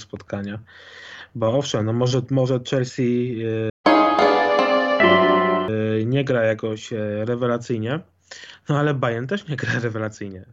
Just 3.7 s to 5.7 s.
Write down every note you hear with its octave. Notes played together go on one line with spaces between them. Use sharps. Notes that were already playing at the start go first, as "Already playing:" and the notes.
D#4 E4 G#4 C#5 F5 C6
B3 D4 G#4 D5 F5
C4
G2 F#3 E5 C6